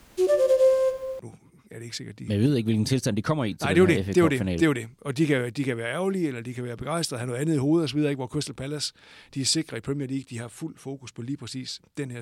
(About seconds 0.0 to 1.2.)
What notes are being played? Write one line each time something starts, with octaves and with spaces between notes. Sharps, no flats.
F#4
D5
C5
C5
C5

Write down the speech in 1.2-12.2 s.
Nu er det ikke sikkert, de... Men jeg ved ikke, hvilken tilstand de kommer i til Nej, det er det, det, er det, det er det. Og de kan, de kan være ærgerlige, eller de kan være begejstrede, have noget andet i hovedet osv., ikke? hvor Crystal Palace, de er sikre i Premier League, de har fuld fokus på lige præcis den her